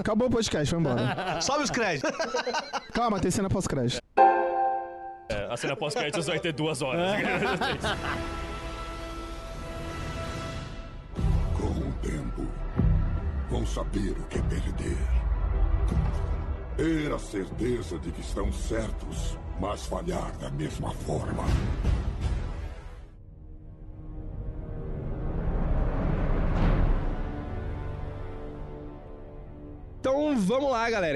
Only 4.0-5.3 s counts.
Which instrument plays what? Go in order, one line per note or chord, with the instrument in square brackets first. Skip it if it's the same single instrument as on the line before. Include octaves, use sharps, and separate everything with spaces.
[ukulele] F4 C5 G5 A5